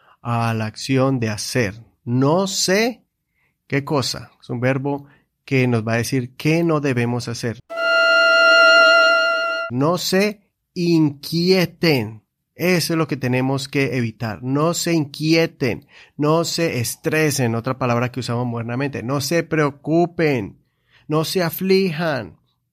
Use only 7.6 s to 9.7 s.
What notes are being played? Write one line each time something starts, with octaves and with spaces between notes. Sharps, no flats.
E5 F6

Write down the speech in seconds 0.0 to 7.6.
a la acción de hacer. No sé qué cosa. Es un verbo que nos va a decir qué no debemos hacer.